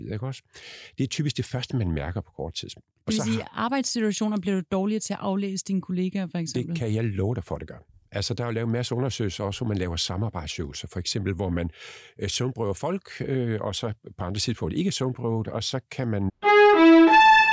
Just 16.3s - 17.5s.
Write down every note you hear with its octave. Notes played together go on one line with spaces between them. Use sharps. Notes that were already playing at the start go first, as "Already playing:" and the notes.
G#4
E4
A5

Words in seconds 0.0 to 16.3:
Ikke også? Det er typisk det første, man mærker på kort tid. Og Det vil så sige, at arbejdssituationer bliver du dårligere til at aflæse dine kollegaer, for eksempel? det kan jeg love dig for, det gør. Altså, der er jo lavet en masse undersøgelser også, hvor man laver samarbejdsøvelser. For eksempel, hvor man øh, søvnprøver folk, øh, og så på andre tidspunkter ikke søvnprøvet, og så kan man